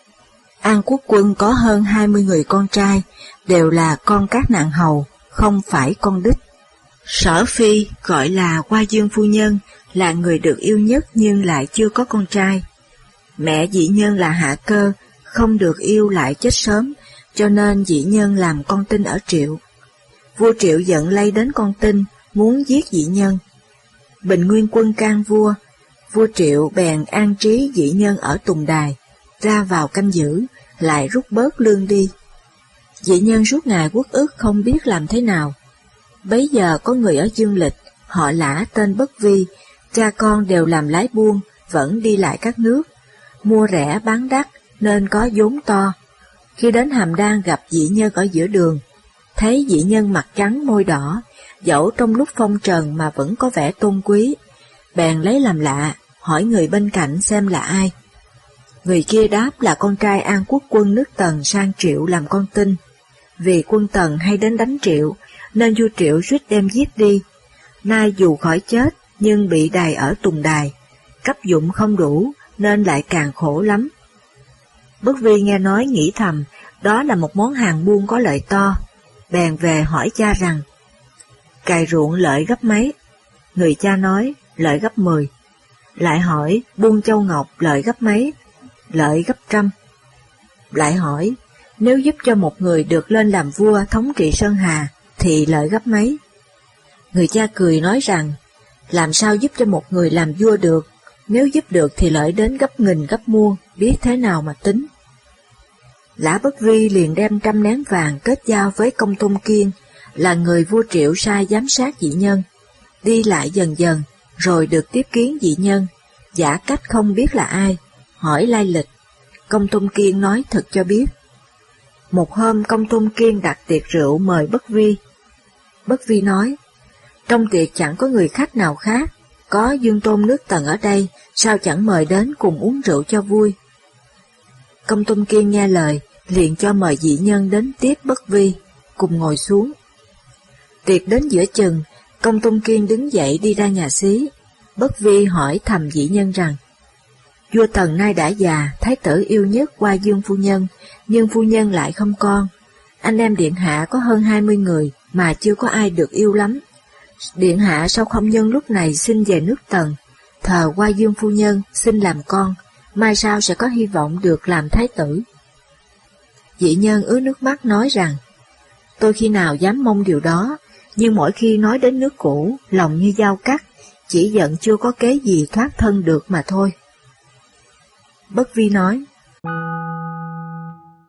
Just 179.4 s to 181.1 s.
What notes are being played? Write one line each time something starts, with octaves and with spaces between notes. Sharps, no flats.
E3 G#5 D#6 F#6